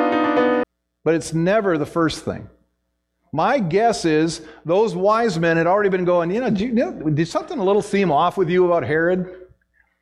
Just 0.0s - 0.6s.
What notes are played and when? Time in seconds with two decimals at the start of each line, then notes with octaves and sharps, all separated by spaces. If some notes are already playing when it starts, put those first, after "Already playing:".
Already playing: B3 D4 D#4 F4
0.12 D#4
0.24 D4
0.37 B3